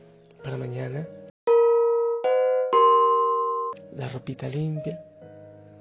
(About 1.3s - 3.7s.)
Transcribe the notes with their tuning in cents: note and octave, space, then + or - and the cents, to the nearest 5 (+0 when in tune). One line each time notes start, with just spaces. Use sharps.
A#4 +0 B5 -30
C5 -40 D#5 -20 F#5 +0
G4 -30 A#4 +0 C6 +0